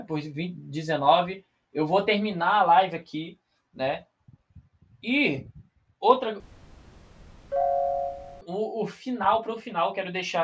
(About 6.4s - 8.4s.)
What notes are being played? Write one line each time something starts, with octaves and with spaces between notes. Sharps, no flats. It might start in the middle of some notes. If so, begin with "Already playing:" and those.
C#5 F5 F#5